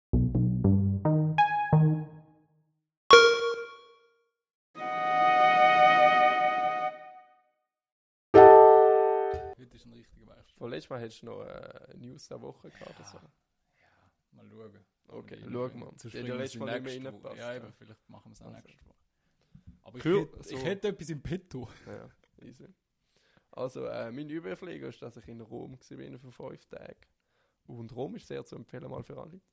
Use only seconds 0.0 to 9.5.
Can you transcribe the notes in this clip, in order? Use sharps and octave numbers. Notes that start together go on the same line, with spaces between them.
B1
B1
G2
D#3
G#5
D#3
A#4 C#6
D#5 F#5
G4 A4 D#5 F#5 A5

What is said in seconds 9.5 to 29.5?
Heute ist ein richtiger Beichtstuhl. Von letztes Mal hättest du noch äh, News der Woche gehabt. oder so. Mal schauen. Okay, schauen wir. Sonst ja wir letztes es Mal nicht mehr. Ja, ja. eben, vielleicht machen wir es auch Also. nächste Woche. Aber ich, Cool, hätte, so. ich hätte etwas im Petto. Ja, easy. Also, äh, mein Überflieger ist, dass ich in Rom war für fünf Tage. Und Rom ist sehr zu empfehlen, mal für alle.